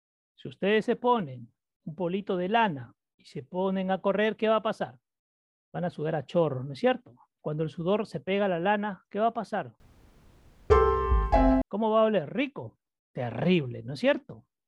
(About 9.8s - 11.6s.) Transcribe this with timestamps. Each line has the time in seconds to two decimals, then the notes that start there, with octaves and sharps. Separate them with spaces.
10.70 C2 G4 A4 C6
11.11 G#1
11.32 F1 C4 E5 G#5